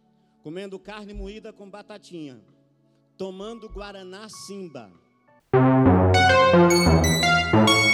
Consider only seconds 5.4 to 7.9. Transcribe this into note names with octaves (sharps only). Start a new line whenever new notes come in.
C3
F#2
F#5
C5
F3
C#7
E2
B6
F5
A2
C#6